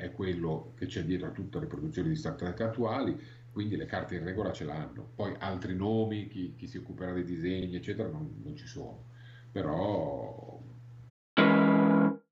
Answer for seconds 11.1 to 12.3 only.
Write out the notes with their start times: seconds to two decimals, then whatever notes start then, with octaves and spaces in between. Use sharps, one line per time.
11.38 E3 G#3 C#4 A#4 B4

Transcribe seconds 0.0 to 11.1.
è quello che c'è dietro a tutte le produzioni di Star Trek attuali quindi le carte in regola ce l'hanno poi altri nomi chi, chi si occuperà dei disegni eccetera non, non ci sono però